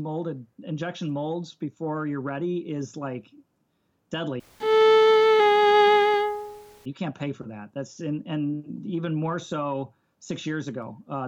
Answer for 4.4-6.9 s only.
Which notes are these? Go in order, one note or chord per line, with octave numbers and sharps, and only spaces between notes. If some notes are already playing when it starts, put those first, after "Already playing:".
A4
G#4